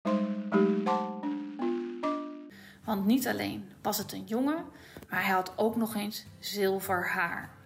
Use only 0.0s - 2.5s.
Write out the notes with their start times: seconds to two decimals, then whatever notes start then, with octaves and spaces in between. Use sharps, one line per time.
0.05 G3 G#3 D#4 C5 C6
0.52 F#3 G#3 A3 D#4 G4
0.86 C5 F#5 A5 C6 D6
1.23 D4
1.59 B3 F4
2.03 D4 D#5 D6